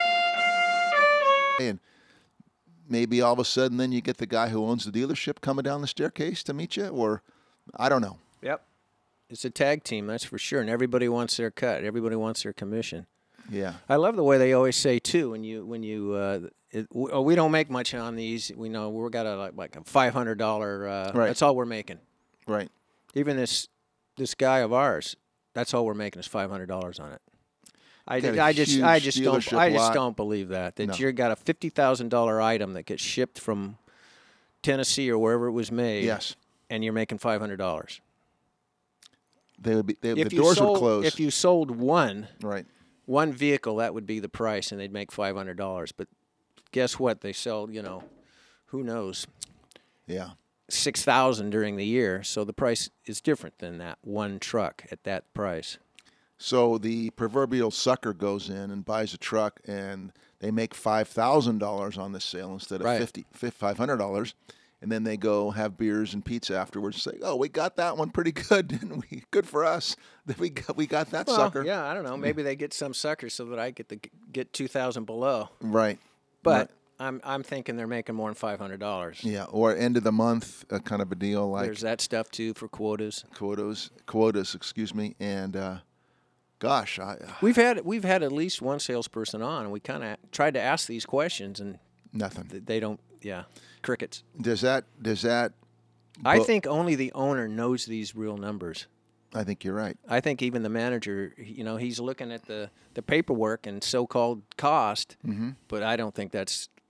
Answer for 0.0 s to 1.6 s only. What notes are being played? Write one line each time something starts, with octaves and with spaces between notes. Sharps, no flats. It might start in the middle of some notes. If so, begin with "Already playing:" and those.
Already playing: F5
F5
D5
C#5